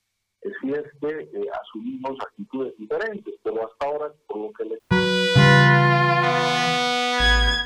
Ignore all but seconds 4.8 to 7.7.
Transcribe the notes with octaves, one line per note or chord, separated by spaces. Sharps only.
F#3 B4
C#3 E3 G3 F4
B3
A1 G#6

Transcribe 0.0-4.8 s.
eh, si es que eh, asumimos actitudes diferentes, pero hasta ahora, por lo que le